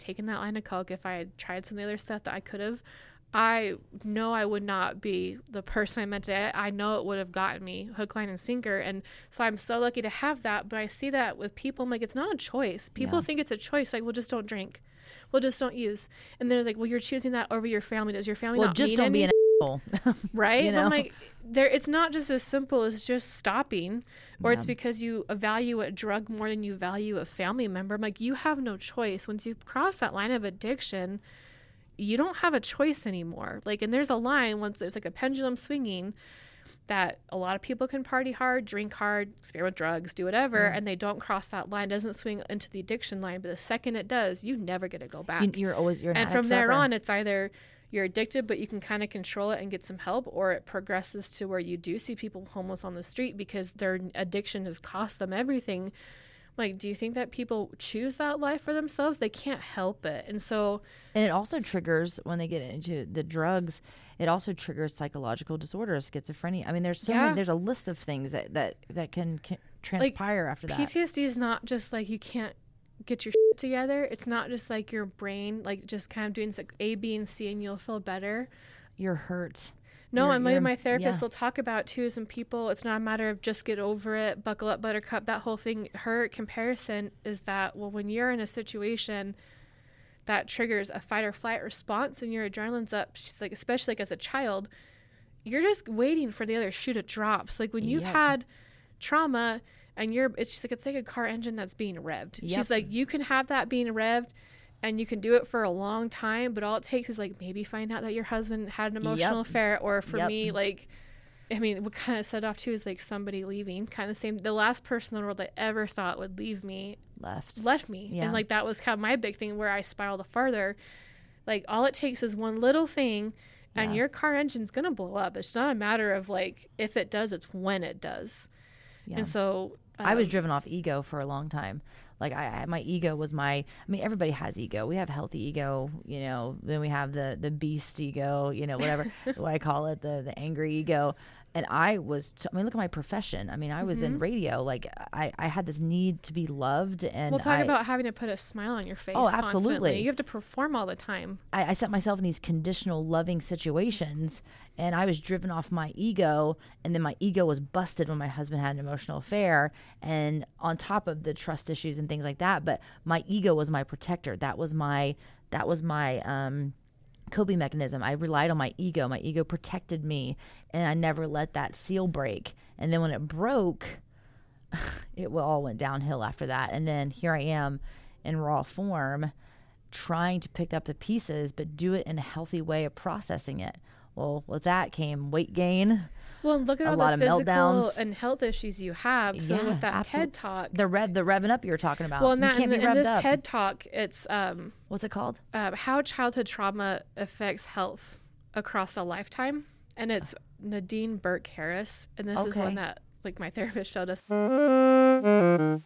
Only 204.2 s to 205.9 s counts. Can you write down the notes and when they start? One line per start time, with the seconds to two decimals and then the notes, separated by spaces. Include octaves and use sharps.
204.30 G#3
204.48 C4
204.58 D4
204.68 C4
205.22 G#3
205.40 F3
205.58 D#3